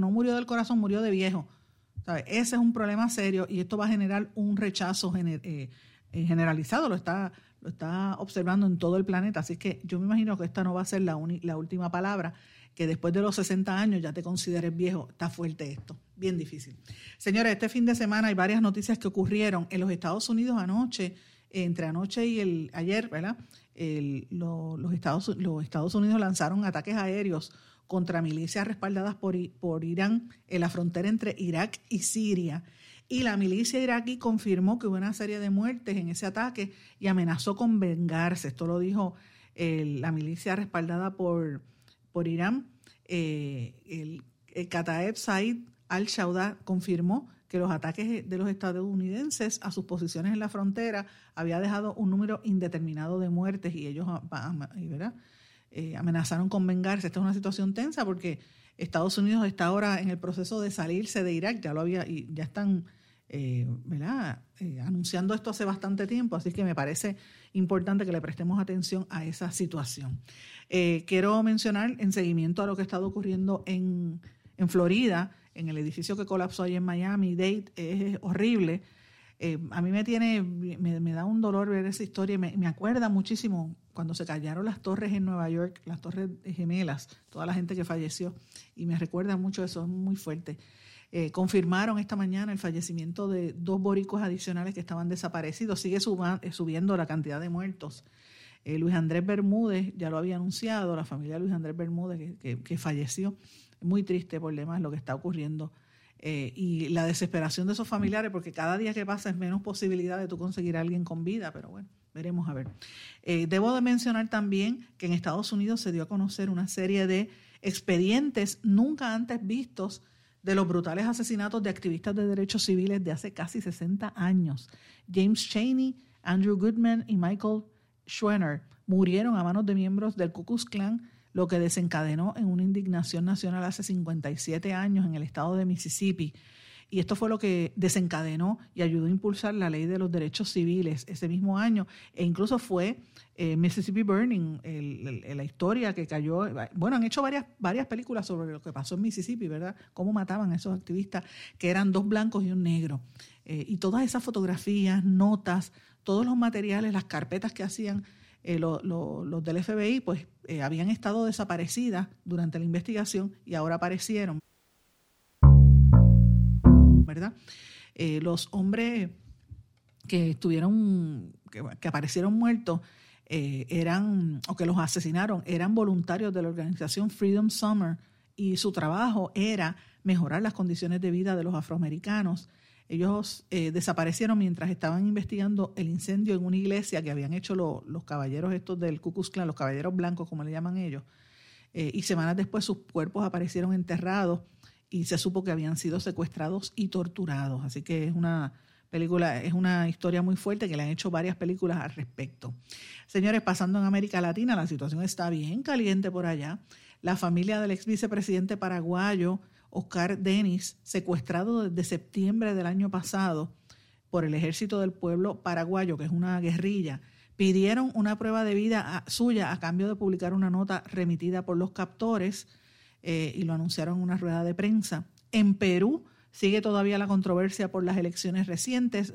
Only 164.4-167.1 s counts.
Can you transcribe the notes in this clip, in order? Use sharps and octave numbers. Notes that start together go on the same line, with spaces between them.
C#2
A#1
D1 C#2 F3 B3